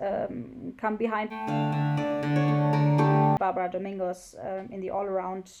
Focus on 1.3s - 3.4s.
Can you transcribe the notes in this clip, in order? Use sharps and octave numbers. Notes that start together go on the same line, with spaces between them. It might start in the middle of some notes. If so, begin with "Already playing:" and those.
Already playing: A3 G5
D3 F5
D3 E5
D3 D5
D3
C#5
A3
D3 A#4
A3 G4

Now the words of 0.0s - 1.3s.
um, come behind